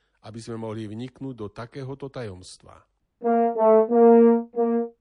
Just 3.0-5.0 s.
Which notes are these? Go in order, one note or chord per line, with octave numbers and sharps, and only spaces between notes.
A#3
A3
A#3
A#3